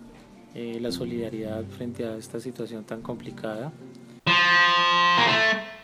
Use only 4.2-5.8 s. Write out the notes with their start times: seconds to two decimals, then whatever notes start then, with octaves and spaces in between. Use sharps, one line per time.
4.27 F3
5.17 A#3
5.27 A3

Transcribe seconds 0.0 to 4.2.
eh, la solidaridad frente a esta situación tan complicada,